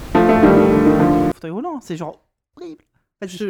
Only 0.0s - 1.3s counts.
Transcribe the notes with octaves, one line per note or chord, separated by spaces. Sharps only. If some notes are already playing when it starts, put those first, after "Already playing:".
F3 A3
F3 A3
D#3 G3
D#3
D3
D#3
D3 F3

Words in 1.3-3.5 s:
fauteuil roulant. C'est genre horrible. Je,